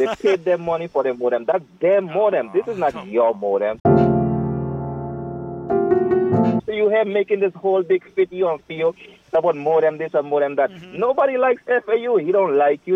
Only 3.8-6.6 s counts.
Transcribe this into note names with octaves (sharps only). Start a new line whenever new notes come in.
D#2 C#3 F3 A3 F4 G4
F4 G4
F#4
F#4
A#2 F3 A3